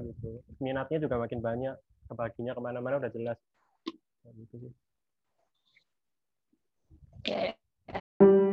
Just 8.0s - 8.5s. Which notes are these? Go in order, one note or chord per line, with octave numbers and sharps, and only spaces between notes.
G3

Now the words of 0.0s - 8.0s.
gitu. Minatnya juga makin banyak, kebaginya ke mana-mana udah jelas. Gitu sih. Oke.